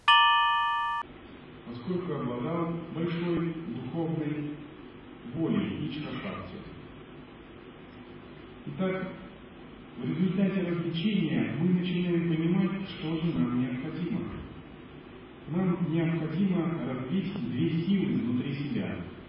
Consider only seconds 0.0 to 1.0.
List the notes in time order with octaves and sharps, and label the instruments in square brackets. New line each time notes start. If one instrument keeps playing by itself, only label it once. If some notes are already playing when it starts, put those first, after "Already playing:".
[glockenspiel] A#5 D6 A6 D#7 F#7 G7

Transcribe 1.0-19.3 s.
поскольку обладал большой духовной волей Ичха-шакти. Итак, в результате развлечения мы начинаем понимать, что же нам необходимо. Нам необходимо развить две силы внутри себя.